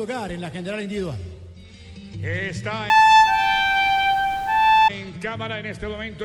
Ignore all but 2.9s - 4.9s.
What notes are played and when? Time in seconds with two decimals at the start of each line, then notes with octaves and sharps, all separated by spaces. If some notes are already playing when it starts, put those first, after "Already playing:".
Already playing: A5
3.30 G5
4.49 A5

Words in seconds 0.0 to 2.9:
lugar en la general individual. Está